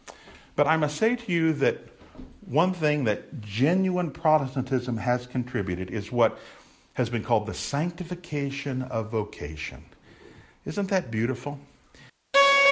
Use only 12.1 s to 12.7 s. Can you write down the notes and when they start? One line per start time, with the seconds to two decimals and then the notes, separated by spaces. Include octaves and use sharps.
12.34 C#5